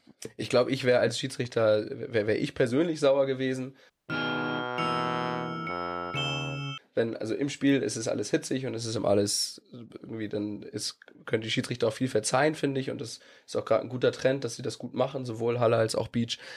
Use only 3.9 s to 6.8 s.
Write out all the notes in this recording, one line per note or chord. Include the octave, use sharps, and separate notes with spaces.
B2 D#3 B3 G#4 F6
E3 A#3 E6 C#7 F7
F2 C#7
D#2 C#3 C#7 E7 G7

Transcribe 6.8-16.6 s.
wenn, also im Spiel ist es alles hitzig und es ist immer alles irgendwie, dann ist, können die Schiedsrichter auch viel verzeihen, finde ich, und das ist auch gerade ein guter Trend, dass sie das gut machen, sowohl Halle als auch Beach.